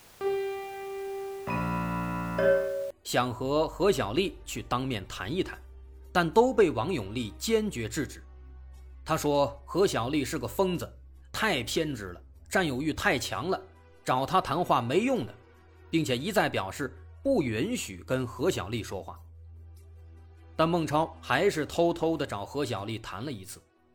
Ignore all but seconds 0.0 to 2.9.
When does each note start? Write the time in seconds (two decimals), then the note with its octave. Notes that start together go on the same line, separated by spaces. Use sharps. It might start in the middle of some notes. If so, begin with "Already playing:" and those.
0.21 G4
1.47 A#1 B5 D#7
2.38 G4 C#5 D#5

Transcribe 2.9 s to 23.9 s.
想和何小丽去当面谈一谈，但都被王永利坚决制止。他说：“何小丽是个疯子，太偏执了，占有欲太强了，找他谈话没用的，并且一再表示不允许跟何小丽说话。”但孟超还是偷偷的找何小丽谈了一次，